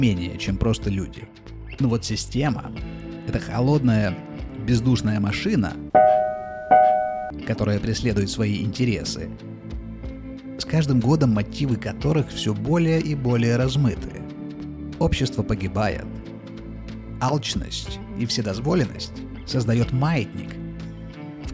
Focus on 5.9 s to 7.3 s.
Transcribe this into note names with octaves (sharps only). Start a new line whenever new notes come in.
D#5 F#5
D#5 F#5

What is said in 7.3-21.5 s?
которая преследует свои интересы, с каждым годом мотивы которых все более и более размыты. Общество погибает. Алчность и вседозволенность создает маятник, в